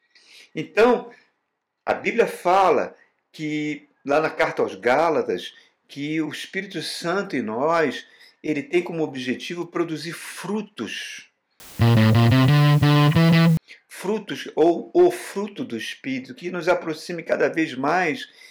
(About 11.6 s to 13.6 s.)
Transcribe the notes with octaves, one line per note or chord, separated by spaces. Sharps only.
A#2
A2
A#2
C3
D3
D3
E3
E3